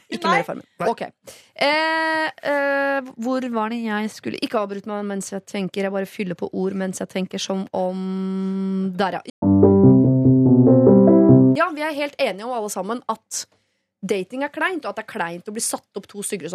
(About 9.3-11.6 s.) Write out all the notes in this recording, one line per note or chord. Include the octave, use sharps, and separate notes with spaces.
G2
G3
C3
C3
C3
B2
C4
G3
E4
C3